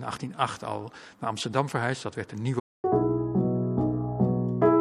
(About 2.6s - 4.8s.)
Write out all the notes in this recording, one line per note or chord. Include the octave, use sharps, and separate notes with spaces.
F#4
B1 E4 G#4
B2 F#3
B1
B2 F#3
E4 G#4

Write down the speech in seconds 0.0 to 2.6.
1808 al naar Amsterdam verhuisd. Dat werd de nieuwe